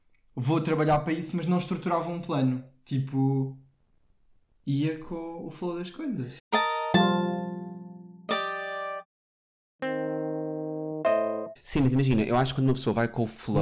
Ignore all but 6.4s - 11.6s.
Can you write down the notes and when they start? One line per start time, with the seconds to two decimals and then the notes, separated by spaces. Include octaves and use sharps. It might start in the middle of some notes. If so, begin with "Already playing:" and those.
6.52 A#4 D#5 A5
6.94 F3 G3 F4 A5
8.29 G4 D5 D#5
9.82 D#3 C4
11.05 A2 C5 D#5 E5